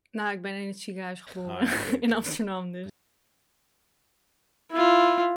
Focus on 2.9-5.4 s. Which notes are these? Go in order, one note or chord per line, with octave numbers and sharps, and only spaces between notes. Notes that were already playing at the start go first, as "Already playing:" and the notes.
E4 F4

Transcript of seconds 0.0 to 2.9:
Nou, ik ben in het ziekenhuis geboren. Ah, ja, oké. in Amsterdam dus.